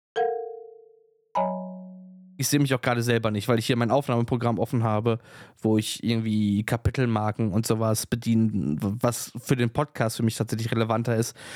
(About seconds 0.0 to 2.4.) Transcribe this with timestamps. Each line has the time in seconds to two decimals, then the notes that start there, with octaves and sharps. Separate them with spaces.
0.16 A4 A#4 F5 F#5
1.35 F#3 C#5 D#5 G#5 A#5 B5